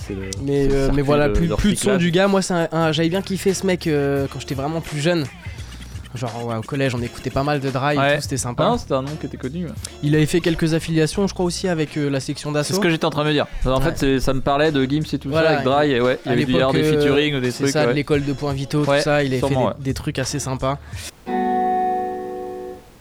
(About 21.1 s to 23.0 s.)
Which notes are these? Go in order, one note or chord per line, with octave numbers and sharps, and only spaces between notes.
G2 A3 B3 F#4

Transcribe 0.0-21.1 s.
le- Mais, euh, mais voilà, plus, de plus de son du gars. Moi, c'est un- un- j'avais bien kiffé ce mec euh, quand j'étais vraiment plus jeune. Genre ouais, au collège, on écoutait pas mal de Drive, Ouais. tout, c'était sympa. Non, c'était un nom qui était connu. ouais. Il avait fait quelques affiliations, je crois aussi avec euh, la section C'est d'assaut. ce que j'étais en train de me dire. En fait, c'est- ça me parlait de Gims et tout Voilà, ça avec Dry et ouais, il y avait du des euh, featuring ou des c'est trucs. ça, de l'école de Point Vito, Ouais, tout ça. Il a fait des, trucs assez sympas.